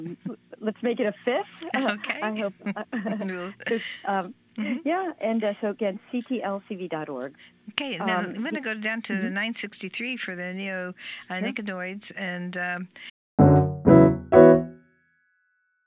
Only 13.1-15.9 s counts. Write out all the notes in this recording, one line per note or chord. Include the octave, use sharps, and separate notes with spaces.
F#2 D3 F#3
E2 C#3 F#3 B3 E4
E3 B3 F#4 C#5 E5